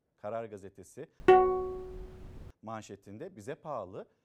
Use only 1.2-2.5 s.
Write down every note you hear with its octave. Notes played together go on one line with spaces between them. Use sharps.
F#4